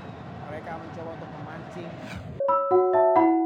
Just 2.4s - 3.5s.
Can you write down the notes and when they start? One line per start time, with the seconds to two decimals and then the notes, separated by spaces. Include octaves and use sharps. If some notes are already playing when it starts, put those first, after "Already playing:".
Already playing: C#5
2.48 B5 E6
2.71 F#4 F#5
2.93 E5 A5
3.16 E4 F#5 B5